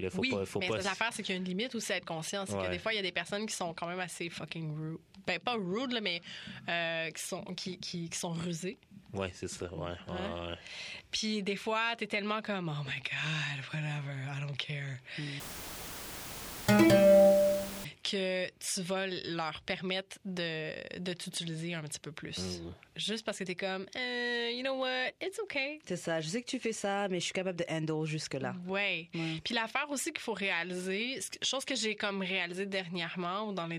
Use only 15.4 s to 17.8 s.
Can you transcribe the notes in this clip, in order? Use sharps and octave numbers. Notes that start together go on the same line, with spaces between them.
G#3
E4
G3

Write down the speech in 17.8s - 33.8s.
que tu vas leur permettre de, de t'utiliser un petit peu plus. Mm. Juste parce que t'es comme, Eh, you know what, it's okay. C'est ça. Je sais que tu fais ça, mais je suis capable de handle jusque-là. Ouais. Puis l'affaire aussi qu'il faut réaliser, chose que j'ai comme réalisé dernièrement ou dans les